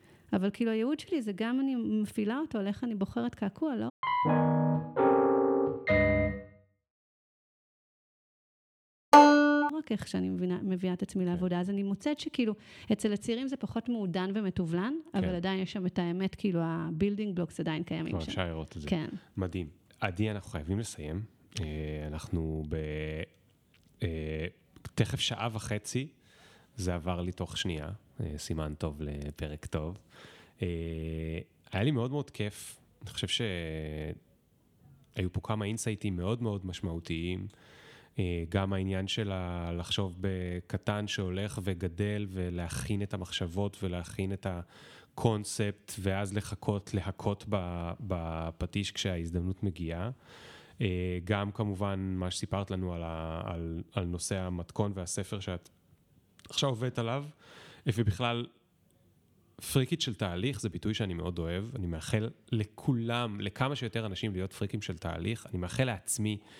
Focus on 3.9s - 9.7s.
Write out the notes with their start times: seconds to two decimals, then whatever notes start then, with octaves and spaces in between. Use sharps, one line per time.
4.03 B5 C6
4.25 D#3 B3 D#4 D5 G#5
4.96 C4 C#4 G4 A4 A#4 C5
5.87 C#2 G2 B4 D#5 A#6 C7
9.13 D4